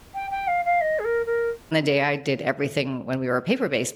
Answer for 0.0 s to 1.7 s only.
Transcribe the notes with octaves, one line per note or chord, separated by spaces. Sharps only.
G5
G5
F5
F5
D#5
G#4
A#4
A#4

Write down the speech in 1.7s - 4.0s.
the day, I did everything when we were paper based